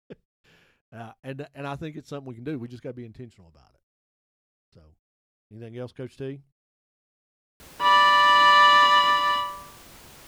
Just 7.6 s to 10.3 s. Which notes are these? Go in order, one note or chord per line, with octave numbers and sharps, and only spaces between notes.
D5 B5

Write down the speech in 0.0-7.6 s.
uh, and and i think it's something we can do we just got to be intentional about it so anything else coach t